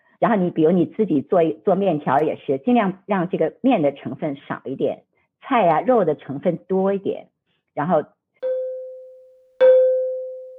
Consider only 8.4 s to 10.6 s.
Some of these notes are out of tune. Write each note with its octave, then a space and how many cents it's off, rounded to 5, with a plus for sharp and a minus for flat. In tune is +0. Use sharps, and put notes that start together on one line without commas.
C5 -30
C5 -30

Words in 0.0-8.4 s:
然后你比如你自己做做面条也是，尽量让这个面的成分少一点，菜呀、肉的成分多一点，然后